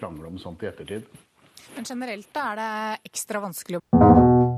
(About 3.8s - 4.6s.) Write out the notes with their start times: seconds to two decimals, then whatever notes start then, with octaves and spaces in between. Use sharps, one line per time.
3.93 E2
4.01 G#2
4.09 E2
4.17 B2